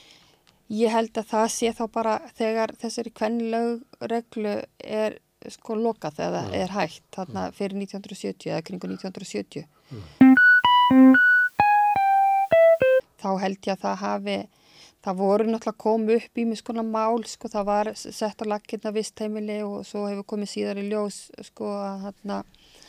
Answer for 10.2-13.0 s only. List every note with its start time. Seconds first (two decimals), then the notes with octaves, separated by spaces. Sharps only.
10.21 C4
10.37 F#6
10.65 B5
10.91 C4
11.14 F#6
11.60 G#5
11.96 G5
12.52 E5
12.82 C5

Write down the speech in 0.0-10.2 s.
Ég held að það sé þá bara þegar þessari kvennlögreglu er sko lokað eða ja. er hægt þarna fyrir 1970 eða kringu 1970 ja.